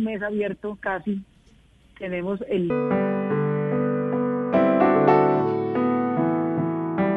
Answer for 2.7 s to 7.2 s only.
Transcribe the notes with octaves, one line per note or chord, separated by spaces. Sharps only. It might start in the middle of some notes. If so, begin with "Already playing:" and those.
Already playing: D3 B3 B4
G3
D3
B3
B3
G3 C4 E4
D4 F#4
D3
F#4 A4
A2
B3
E3
E3
G3